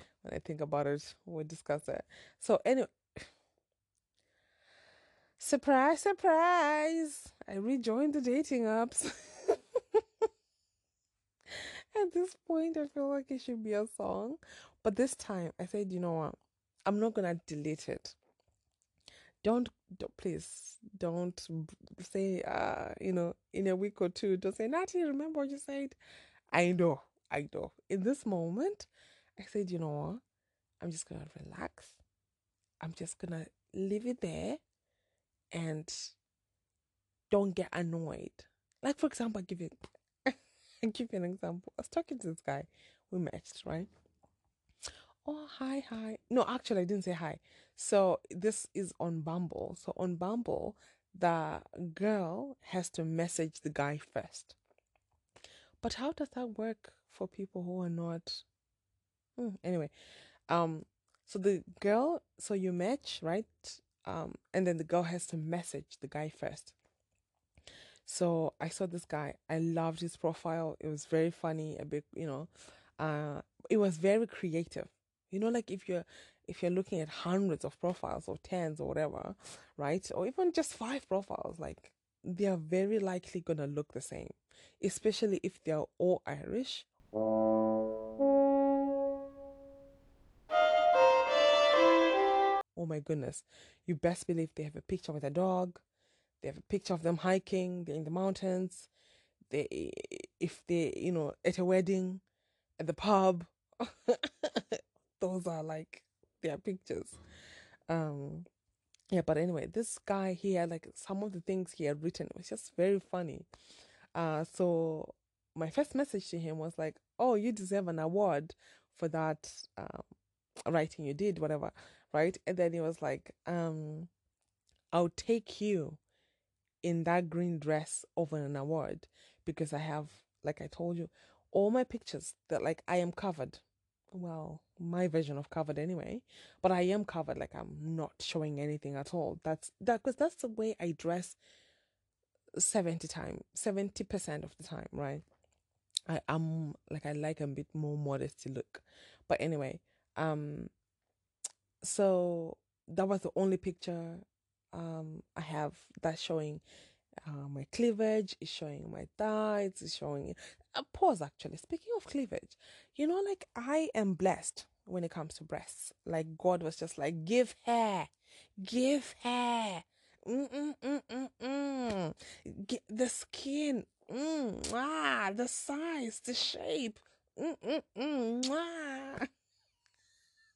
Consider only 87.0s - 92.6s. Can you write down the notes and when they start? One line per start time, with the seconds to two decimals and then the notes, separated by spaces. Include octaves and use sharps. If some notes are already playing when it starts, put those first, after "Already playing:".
87.15 A2
88.20 C#4
90.51 D#5 F5
90.94 C5 A#5
91.28 D5 E5
91.76 E4 C5
92.13 G4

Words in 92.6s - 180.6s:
Oh my goodness. You best believe they have a picture with a dog, they have a picture of them hiking, they're in the mountains, they if they, you know, at a wedding, at the pub. Those are like their pictures. Um yeah, but anyway, this guy he had like some of the things he had written was just very funny. Uh, so my first message to him was like, "Oh, you deserve an award for that um, writing you did, whatever, right?" And then he was like, um, "I'll take you in that green dress over an award because I have, like I told you, all my pictures that like I am covered well, my version of covered anyway, but I am covered, like I'm not showing anything at all. That's that because that's the way I dress 70 time 70% of the time, right? I am like I like a bit more modesty look. But anyway, um so that was the only picture um I have that showing uh, my cleavage is showing my thighs is showing a pause actually. Speaking of cleavage you know like i am blessed when it comes to breasts. Like god was just like give hair give hair Mm-mm-mm-mm-mm. Get the skin mm, ah, the size the shape. Ah.